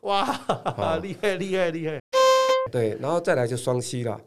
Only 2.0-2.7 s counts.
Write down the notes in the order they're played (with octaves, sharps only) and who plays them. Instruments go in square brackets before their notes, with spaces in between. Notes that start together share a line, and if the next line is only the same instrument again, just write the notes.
[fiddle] C5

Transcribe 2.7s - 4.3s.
对，然后再来就双溪了。